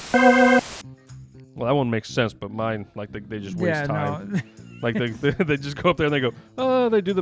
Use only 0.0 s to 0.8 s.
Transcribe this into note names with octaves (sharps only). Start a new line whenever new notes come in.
B3 C5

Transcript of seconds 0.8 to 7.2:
Well, that one makes sense, but mine like they, they just waste yeah, time. no, Like they, they they just go up there and they go, oh, they do the